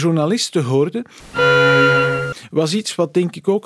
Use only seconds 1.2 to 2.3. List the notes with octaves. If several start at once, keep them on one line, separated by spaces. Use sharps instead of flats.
C#3 B4 F6